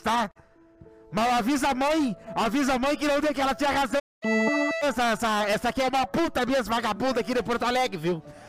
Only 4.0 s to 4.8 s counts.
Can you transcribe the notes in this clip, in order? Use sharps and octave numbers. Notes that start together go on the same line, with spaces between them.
A3 E5
D4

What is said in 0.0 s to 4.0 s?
tá? Mas avisa a mãe, avisa a mãe que não dê que ela tinha razão.